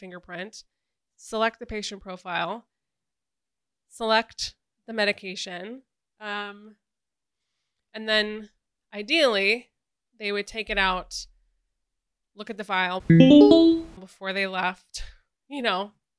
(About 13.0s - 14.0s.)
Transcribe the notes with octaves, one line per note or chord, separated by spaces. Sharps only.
E3
C4
D4
G#4
E4